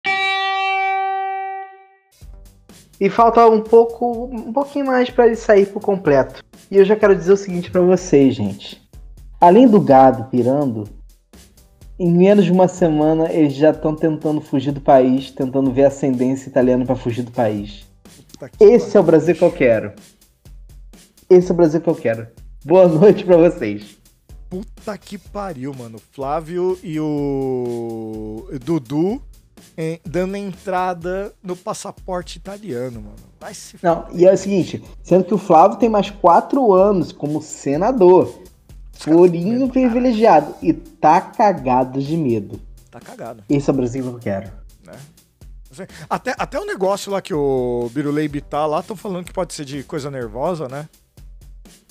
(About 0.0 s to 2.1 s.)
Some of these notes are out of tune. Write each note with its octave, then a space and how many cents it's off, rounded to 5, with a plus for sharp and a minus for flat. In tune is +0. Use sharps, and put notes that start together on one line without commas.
G4 -25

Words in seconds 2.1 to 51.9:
E falta um pouco, um pouquinho mais para ele sair por completo. E eu já quero dizer o seguinte para vocês, gente. Além do gado pirando, em menos de uma semana eles já estão tentando fugir do país, tentando ver a ascendência italiana para fugir do país. Esse é o. Brasil que eu quero. Esse é o Brasil que eu quero. Boa noite pra vocês. Puta que pariu, mano. Flávio e o Dudu em- dando entrada no passaporte italiano, mano. Vai se Não, e é o seguinte, sendo que o Flávio tem mais quatro anos como senador, florinho privilegiado, e tá cagado de medo. Tá cagado. Esse é o Brasil que eu quero. né? Assim, Até, até o negócio lá que o Biruleibe tá lá, estão falando que pode ser de coisa nervosa, né?